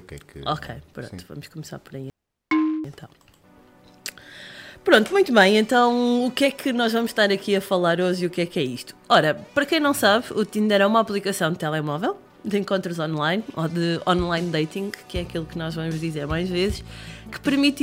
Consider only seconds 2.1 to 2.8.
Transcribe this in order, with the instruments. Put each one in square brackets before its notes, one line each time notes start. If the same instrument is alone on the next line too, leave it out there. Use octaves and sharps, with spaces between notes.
[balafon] D#4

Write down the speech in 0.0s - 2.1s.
o que é que. Ok, pronto, Sim. vamos começar por aí